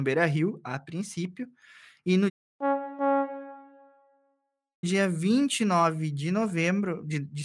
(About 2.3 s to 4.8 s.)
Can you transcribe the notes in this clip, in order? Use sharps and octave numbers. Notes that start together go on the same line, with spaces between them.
C#4
C#4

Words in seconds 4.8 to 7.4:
dia 29 de novembro, de, de